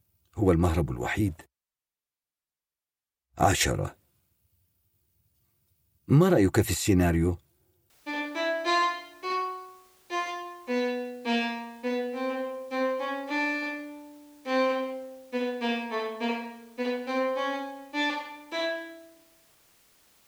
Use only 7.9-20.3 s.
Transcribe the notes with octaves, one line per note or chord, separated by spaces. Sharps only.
D4
E4
F4
F#4
F4
B3
A#3
B3
C4
C4
C#4
D4
C4
B3
A#3
A3
A#3
B3
C4
C#4
D4
E4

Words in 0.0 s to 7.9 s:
هو المهرب الوحيد. عشرة. ما رأيك في السيناريو؟